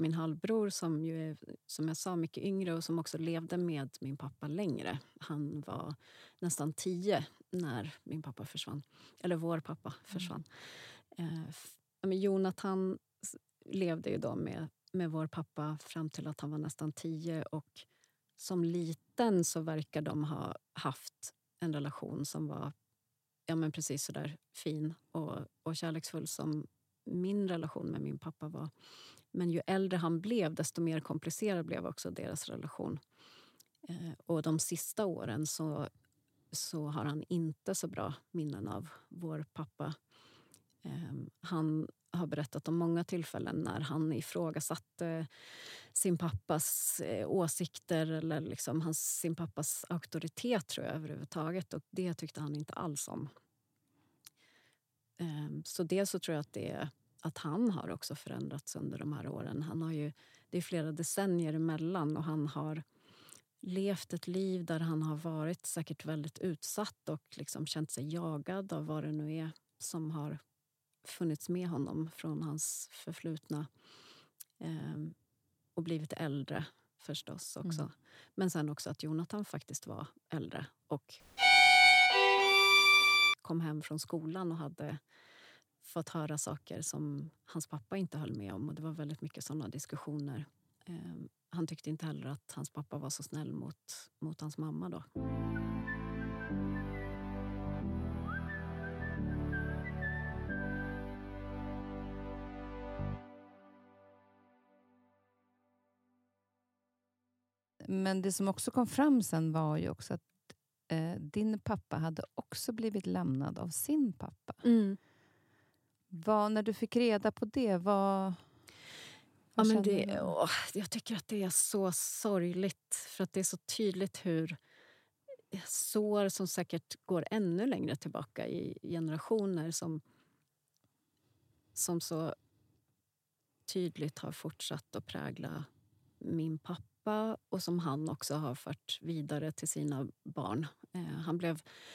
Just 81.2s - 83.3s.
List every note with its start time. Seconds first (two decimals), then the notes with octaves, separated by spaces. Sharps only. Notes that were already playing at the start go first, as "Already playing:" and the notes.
81.40 F#5 G5
82.11 G4 B4
82.41 D6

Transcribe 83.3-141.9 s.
kom hem från skolan och hade fått höra saker som hans pappa inte höll med om. Och Det var väldigt mycket såna diskussioner. Eh, han tyckte inte heller att hans pappa var så snäll mot, mot hans mamma. då. Men det som också kom fram sen var ju också att eh, din pappa hade också blivit lämnad av sin pappa. Mm. Vad, när du fick reda på det, vad... Ja, men det, åh, jag tycker att det är så sorgligt, för att det är så tydligt hur sår som säkert går ännu längre tillbaka i generationer som, som så tydligt har fortsatt att prägla min pappa pappa och som han också har fört vidare till sina barn. Eh, han blev